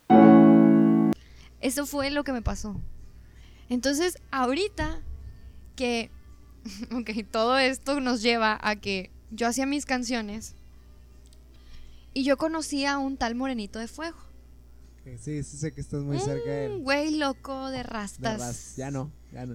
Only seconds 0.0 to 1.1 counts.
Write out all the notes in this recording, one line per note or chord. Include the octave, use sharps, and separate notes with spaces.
E3 A3 C#4 F#5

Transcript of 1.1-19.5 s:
Eso fue lo que me pasó. Entonces, ahorita que, ok, todo esto nos lleva a que yo hacía mis canciones y yo conocía a un tal Morenito de Fuego. Sí, sí sé que estás muy cerca de Un él. güey loco de De rastas. ras- Ya no, ya no.